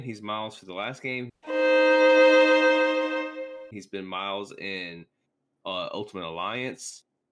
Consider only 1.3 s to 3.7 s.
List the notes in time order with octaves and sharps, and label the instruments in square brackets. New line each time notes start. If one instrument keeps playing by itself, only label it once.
[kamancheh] D#4 C5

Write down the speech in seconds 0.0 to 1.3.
He's Miles for the last game.